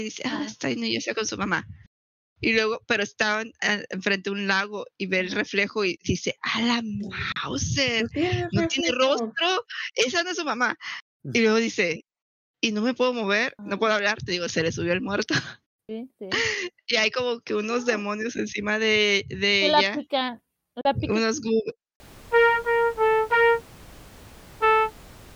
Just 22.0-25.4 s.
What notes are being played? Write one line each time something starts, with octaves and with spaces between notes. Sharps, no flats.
A#4
A#4
A4
A#4
A4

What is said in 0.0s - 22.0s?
dice, ah, está Inuyasha con su mamá. Y luego, pero estaban ah, enfrente de un lago y ve el reflejo y dice, a la Mauser, no tiene rostro, esa no es su mamá. Y luego dice, y no me puedo mover, no puedo hablar, te digo, se le subió el muerto. Sí, sí. Y hay como que unos demonios encima de, de la ella, pica, la pica unos.